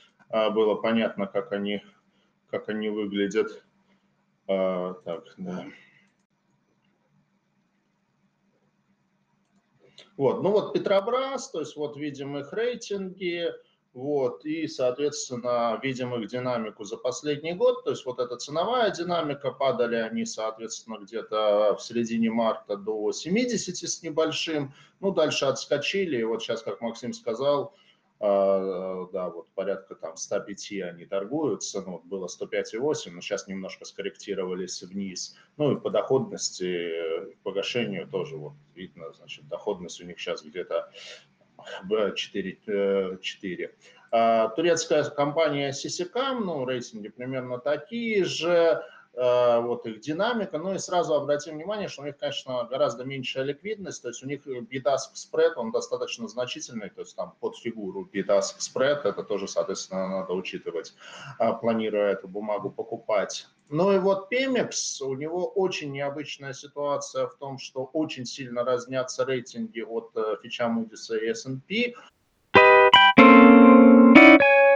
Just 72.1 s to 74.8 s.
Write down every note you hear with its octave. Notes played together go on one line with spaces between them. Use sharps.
G4 B4 D#5
G5 B5
A#3 C4 C#4 A4 C5
C#4 D#4 E4 D5 F#5
C#5 G#5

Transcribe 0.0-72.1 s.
а, было понятно, как они, как они выглядят. А, так, да. Вот, ну вот Петробрас, то есть вот видим их рейтинги, вот, и, соответственно, видим их динамику за последний год, то есть вот эта ценовая динамика, падали они, соответственно, где-то в середине марта до 70 с небольшим, ну, дальше отскочили, и вот сейчас, как Максим сказал, а, да, вот порядка там 105 они торгуются, ну, вот было 105,8, но сейчас немножко скорректировались вниз. Ну, и по доходности, погашению тоже вот видно, значит, доходность у них сейчас где-то 4. 4. А, турецкая компания Сисикам, ну, рейтинги примерно такие же, Э, вот их динамика. Ну и сразу обратим внимание, что у них, конечно, гораздо меньшая ликвидность, то есть у них bid-ask спред, он достаточно значительный, то есть там под фигуру bid-ask спред, это тоже, соответственно, надо учитывать, э, планируя эту бумагу покупать. Ну и вот Pemex, у него очень необычная ситуация в том, что очень сильно разнятся рейтинги от э, фича Moody's и S&P,